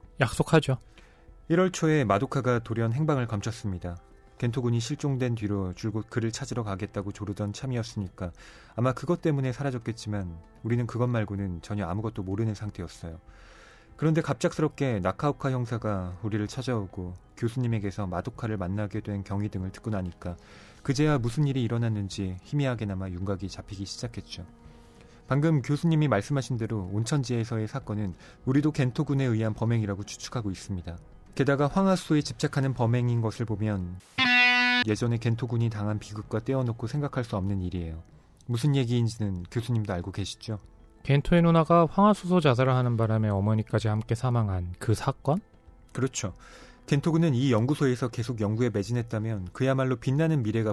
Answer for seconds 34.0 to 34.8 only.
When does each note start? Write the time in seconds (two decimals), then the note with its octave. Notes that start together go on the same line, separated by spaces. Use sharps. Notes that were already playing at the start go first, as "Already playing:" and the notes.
34.19 C4
34.25 B3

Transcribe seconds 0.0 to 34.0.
약속하죠. 1월 초에 마도카가 돌연 행방을 감췄습니다. 겐토군이 실종된 뒤로 줄곧 그를 찾으러 가겠다고 조르던 참이었으니까 아마 그것 때문에 사라졌겠지만 우리는 그것 말고는 전혀 아무것도 모르는 상태였어요. 그런데 갑작스럽게 나카오카 형사가 우리를 찾아오고 교수님에게서 마도카를 만나게 된 경위 등을 듣고 나니까 그제야 무슨 일이 일어났는지 희미하게나마 윤곽이 잡히기 시작했죠. 방금 교수님이 말씀하신 대로 온천지에서의 사건은 우리도 겐토군에 의한 범행이라고 추측하고 있습니다. 게다가 황하수에 집착하는 범행인 것을 보면